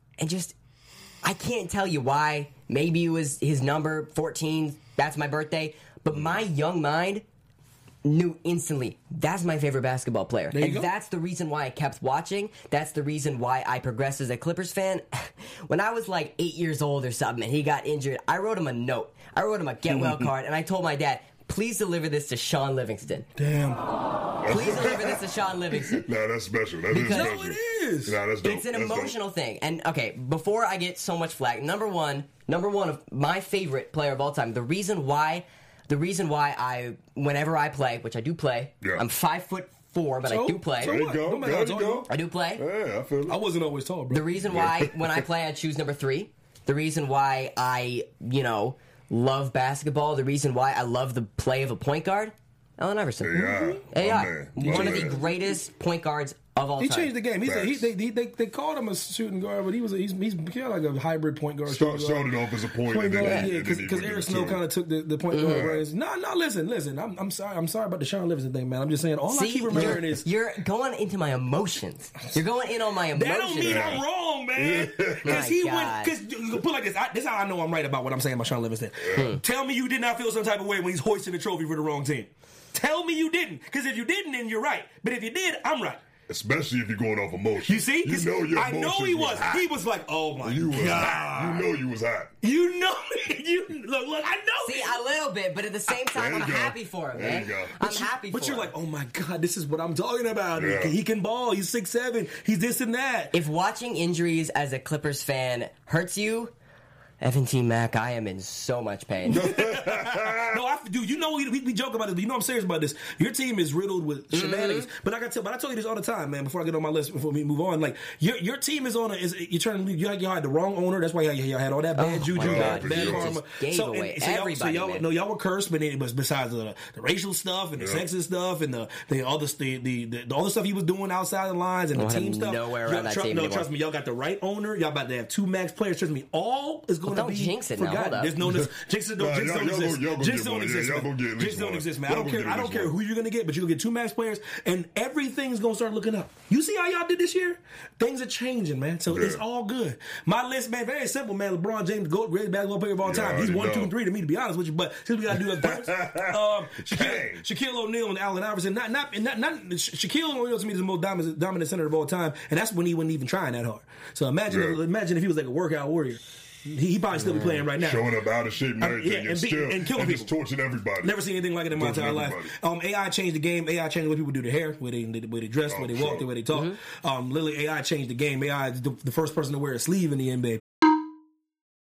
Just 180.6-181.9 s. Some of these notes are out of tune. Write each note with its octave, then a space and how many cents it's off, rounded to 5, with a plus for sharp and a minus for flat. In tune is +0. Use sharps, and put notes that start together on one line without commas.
D#4 +0 B5 +0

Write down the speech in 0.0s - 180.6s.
And just I can't tell you why. Maybe it was his number 14. That's my birthday. But my young mind knew instantly that's my favorite basketball player. And go. that's the reason why I kept watching. That's the reason why I progressed as a Clippers fan. when I was like eight years old or something and he got injured, I wrote him a note. I wrote him a get well card and I told my dad, please deliver this to Shaun Livingston. Damn. Please deliver this to Shaun Livingston. No, that's special. That is Because- special. No, it is. Nah, that's dope. It's an That's dope. emotional thing. And okay, before I get so much flack, number one, number one of my favorite player of all time. The reason why, the reason why I, whenever I play, which I do play, Yeah. I'm five foot four, but I do play. There you go. No There you go. you I do play. Yeah, I feel I wasn't always tall, bro. The reason why when I play I choose number three. The reason why I, you know, love basketball. The reason why I love the play of a point guard. Allen Iverson. AI. AI. One of the greatest point guards of all He time. changed the game. He's a, he, Facts. they, they, they called him a shooting guard, but he was a, he's, he's kind of like a hybrid point guard. Start, shooting guard. started off as a point, Point point, guard, yeah, because he Eric Snow kind of took the, the point guard reins. No, no, listen, listen. I'm, I'm sorry. I'm sorry about the Shaun Livingston thing, man. I'm just saying. All I keep remembering you're, is you're going into my emotions. You're going in on my emotions. that don't mean I'm wrong, man. Because he God. went. Because put like this. I, this is how I know I'm right about what I'm saying about Shaun Livingston. Hmm. Tell me you did not feel some type of way when he's hoisting the trophy for the wrong team. Tell me you didn't. Because if you didn't, then you're right. But if you did, I'm right. Especially if you're going off emotion. You see? You 'Cause know your I know he was. hot. He was like, oh my You god. hot. You know you was hot. You know, you look, look. I know. See, a little bit, but at the same time, I'm go. happy for him, There man. you go. I'm But you- happy But you're him. like, oh my god, this is what I'm talking about. Yeah. He, he can ball. He's six seven. He's this and that. if watching injuries as a Clippers fan hurts you, Evan T. Mack, I am in so much pain. no, I, dude, you know we, we, we joke about this, but you know I'm serious about this. Your team is riddled with mm-hmm. shenanigans. But I got to tell, but I tell you this all the time, man. Before I get on my list, before we move on, like your your team is on a is you're trying to leave. You had, you had the wrong owner. That's why you, you had all that bad Oh, juju, bad, bad karma. just gave so, away and, so y'all, so everybody, y'all, man. no, y'all were cursed, but it was besides the, the racial stuff and the Yeah. sexist stuff and the the all this the, the, the, the all the stuff he was doing outside the lines and the team stuff. nowhere Y'all around that tru- team no, anymore. trust me, y'all got the right owner. Y'all about to have two max players. Trust me, all is going Well, to don't be jinx it now. Hold forgotten. up. There's no this, jinx don't, Nah, jinx don't exist. gonna- y'all gonna Jinx don't exist. Yeah, y'all man. gonna get at Jinx don't exist, man. I don't care. I don't care who you're gonna get, but you're gonna get two max players, and everything's gonna start looking up. You see how y'all did this year? Things are changing, man. So it's all good. My list, man, very simple, man. LeBron James, GOAT, greatest basketball player of all time. He's one, two, and three to me, to be honest with you. But since we gotta do that first, um, Shaquille, Shaquille O'Neal and Allen Iverson. Not, not, not, not Shaquille O'Neal to me is the most dominant, dominant center of all time, and that's when he wasn't even trying that hard. So imagine, Yeah. imagine if he was like a workout warrior. He, probably still be playing right now. Showing up out of shape and Uh, yeah, and, and be- still and killing just people. torching everybody. Never seen anything like it in my entire life. Um, AI changed the game. AI changed the way people do their hair, where they, the way they dress, the way they Oh, walk, sure. the way they talk. Mm-hmm. Um, literally, AI changed the game. AI is the, the first person to wear a sleeve in the NBA.